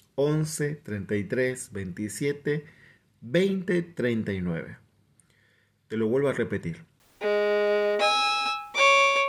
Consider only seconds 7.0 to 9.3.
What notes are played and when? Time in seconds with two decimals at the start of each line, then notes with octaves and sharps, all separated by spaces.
7.21 G#3
8.00 G#5 E6
8.75 C#5 D6